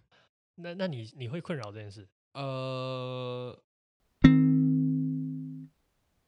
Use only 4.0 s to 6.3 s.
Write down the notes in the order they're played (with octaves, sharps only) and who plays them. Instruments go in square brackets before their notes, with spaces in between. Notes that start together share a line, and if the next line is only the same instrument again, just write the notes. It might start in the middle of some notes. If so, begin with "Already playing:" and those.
[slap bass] D#3 C4